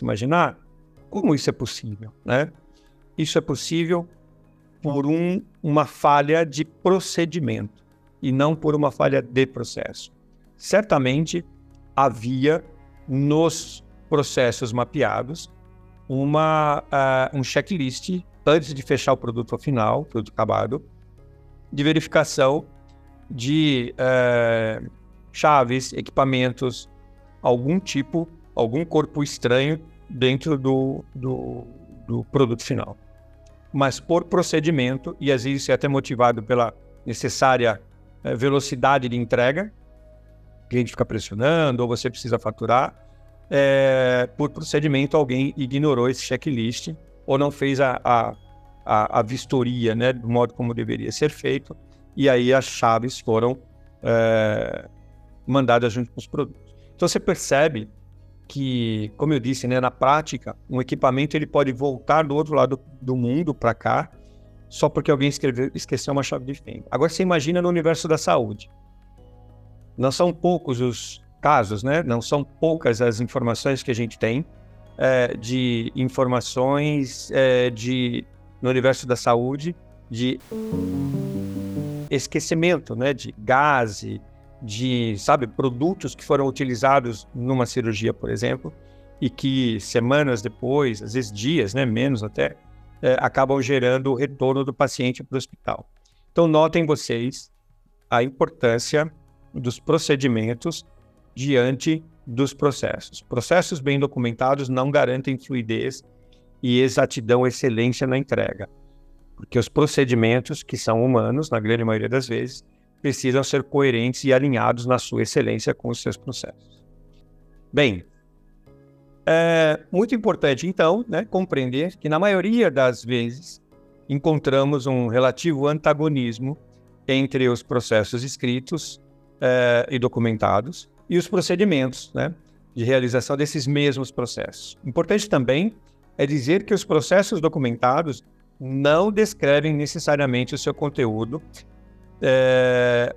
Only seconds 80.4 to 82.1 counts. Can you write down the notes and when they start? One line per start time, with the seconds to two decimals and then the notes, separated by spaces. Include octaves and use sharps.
80.51 A3
80.72 F#2
80.93 C#3
81.14 G3
81.34 G2
81.55 G2
81.76 D3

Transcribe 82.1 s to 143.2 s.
esquecimento, né? De gás, de, sabe, produtos que foram utilizados numa cirurgia, por exemplo, e que semanas depois, às vezes dias, né, menos até, é, acabam gerando o retorno do paciente para o hospital. Então, notem vocês a importância dos procedimentos diante dos processos. Processos bem documentados não garantem fluidez e exatidão, excelência na entrega, porque os procedimentos, que são humanos, na grande maioria das vezes, precisam ser coerentes e alinhados na sua excelência com os seus processos. Bem, é muito importante, então, né, compreender que, na maioria das vezes, encontramos um relativo antagonismo entre os processos escritos é, e documentados e os procedimentos né, de realização desses mesmos processos. Importante também é dizer que os processos documentados não descrevem necessariamente o seu conteúdo é,